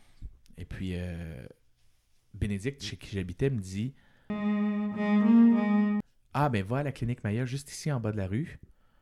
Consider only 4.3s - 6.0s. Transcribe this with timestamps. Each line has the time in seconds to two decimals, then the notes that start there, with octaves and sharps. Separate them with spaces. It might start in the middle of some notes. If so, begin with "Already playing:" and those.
Already playing: G#3
4.95 G#3
5.24 A#3
5.55 G#3